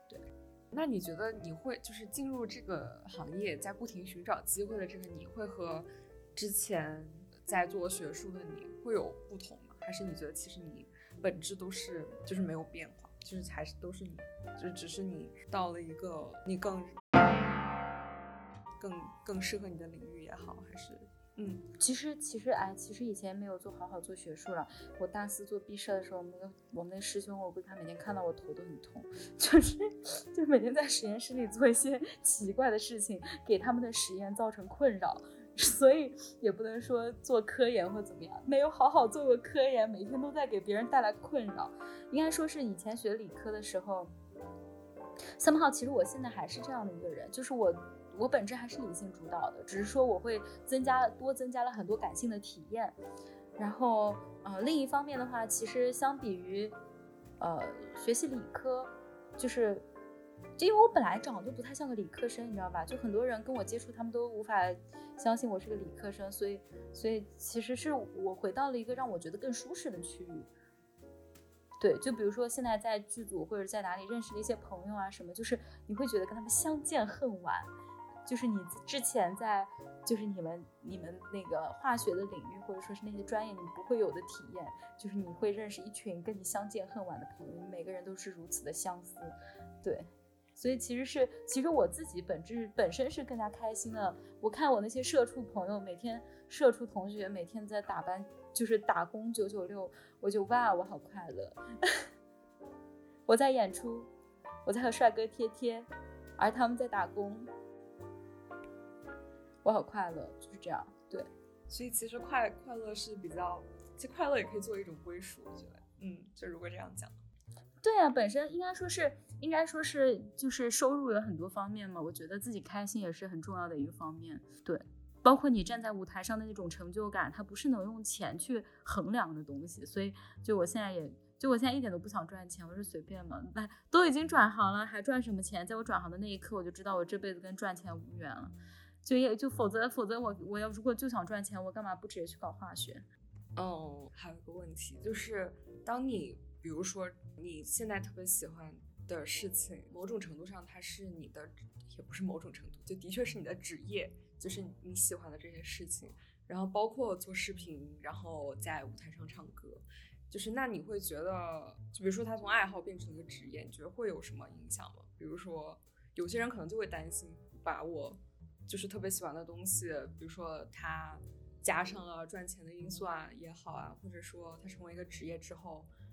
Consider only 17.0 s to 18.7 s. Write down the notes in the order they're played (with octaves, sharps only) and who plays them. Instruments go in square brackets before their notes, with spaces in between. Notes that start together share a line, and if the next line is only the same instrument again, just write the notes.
[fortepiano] C#2 G2 F3 A3 F5 F6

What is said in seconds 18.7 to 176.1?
更更适合你的领域也好，还是嗯，其实其实哎，其实以前没有做好好做学术了。我大四做毕设的时候，我们那个我们那师兄，我估计他每天看到我头都很痛，就是就每天在实验室里做一些奇怪的事情，给他们的实验造成困扰。所以也不能说做科研或怎么样，没有好好做过科研，每天都在给别人带来困扰。应该说是以前学理科的时候，somehow 其实我现在还是这样的一个人，就是我 我本质还是理性主导的，只是说我会增加多增加了很多感性的体验。然后呃另一方面的话，其实相比于呃学习理科，就是。因为我本来长得就不太像个理科生，你知道吧？就很多人跟我接触，他们都无法相信我是个理科生，所以，所以其实是我回到了一个让我觉得更舒适的区域。对，就比如说现在在剧组或者在哪里认识的一些朋友啊什么，就是你会觉得跟他们相见恨晚，就是你之前在就是你们你们那个化学的领域或者说是那些专业你不会有的体验，就是你会认识一群跟你相见恨晚的朋友，每个人都是如此的相似，对。所以其实是，其实我自己本质本身是更加开心的。我看我那些社畜朋友，每天社畜同学每天在打班，就是打工九九六，我就哇，我好快乐。我在演出，我在和帅哥贴贴，而他们在打工，我好快乐，就是这样。对，所以其实快快乐是比较，其实快乐也可以作为一种归属，我觉得，嗯，就如果这样讲。对啊，本身应该说是，应该说是，就是收入有很多方面嘛。我觉得自己开心也是很重要的一个方面。对，包括你站在舞台上的那种成就感，它不是能用钱去衡量的东西。所以，就我现在也，就我现在一点都不想赚钱，我是随便嘛。那都已经转行了，还赚什么钱？在我转行的那一刻，我就知道我这辈子跟赚钱无缘了。就也就否则否则我我要如果就想赚钱，我干嘛不直接去搞化学？哦，还有个问题就是，当你。比如说，你现在特别喜欢的事情，某种程度上它是你的，也不是某种程度，就的确是你的职业，就是你喜欢的这些事情。然后包括做视频，然后在舞台上唱歌，就是那你会觉得，就比如说他从爱好变成一个职业，你觉得会有什么影响吗？比如说，有些人可能就会担心，把我就是特别喜欢的东西，比如说他加上了赚钱的因素啊也好啊，或者说他成为一个职业之后。